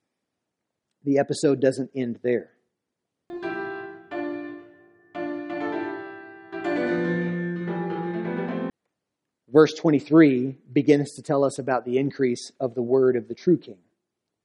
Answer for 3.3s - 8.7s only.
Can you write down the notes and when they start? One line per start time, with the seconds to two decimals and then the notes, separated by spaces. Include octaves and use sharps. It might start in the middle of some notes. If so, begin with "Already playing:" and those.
Already playing: F4
3.43 E4 G4
4.11 D4 F4
5.15 D4 F4
5.50 D4 F4
5.60 F4 A4
5.72 E4 G4
6.52 E4 G4
6.64 D4 F4
6.76 B3 D4
6.87 F3
7.04 F3
7.21 F3
7.56 F3
7.67 E3 G3
7.90 E3
8.02 F3
8.13 F3 A3
8.24 G3 B3
8.37 G3 B3
8.48 A3 C4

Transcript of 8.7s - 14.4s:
Verse 23 begins to tell us about the increase of the word of the true king.